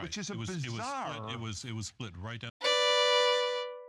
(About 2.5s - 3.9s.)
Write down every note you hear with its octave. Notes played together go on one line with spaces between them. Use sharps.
B4 D5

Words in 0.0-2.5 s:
which is a it was, bizarre. It was, split, it was, it was split right down.